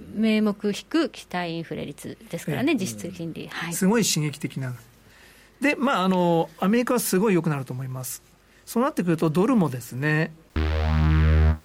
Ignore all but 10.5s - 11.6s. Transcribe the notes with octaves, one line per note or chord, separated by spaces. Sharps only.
D#2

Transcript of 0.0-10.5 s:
ん、名目引く期待インフレ率ですからね、えー、実質金利、はい。すごい刺激的な。で、まあ、あの、アメリカはすごい良くなると思います。そうなってくると、ドルもですね、